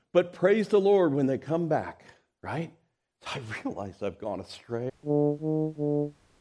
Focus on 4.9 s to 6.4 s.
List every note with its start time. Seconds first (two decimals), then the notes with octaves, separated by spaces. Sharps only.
5.06 D3
5.41 D#3
5.78 D3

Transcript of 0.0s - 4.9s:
But praise the Lord when they come back, right? I realize I've gone astray.